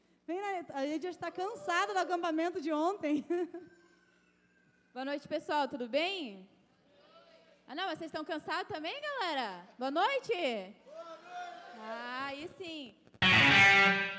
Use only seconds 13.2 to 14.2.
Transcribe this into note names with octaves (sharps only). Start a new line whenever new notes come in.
F#3
A2
C#3
G3